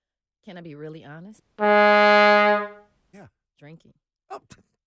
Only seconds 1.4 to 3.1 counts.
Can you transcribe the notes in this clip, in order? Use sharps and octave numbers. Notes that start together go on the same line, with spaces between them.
G#3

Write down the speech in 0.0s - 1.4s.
Can I be really honest?